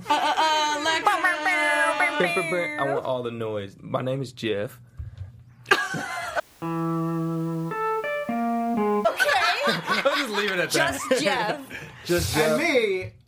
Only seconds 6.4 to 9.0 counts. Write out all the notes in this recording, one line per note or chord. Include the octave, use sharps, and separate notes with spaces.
E3
A4
D5
A#3
G#3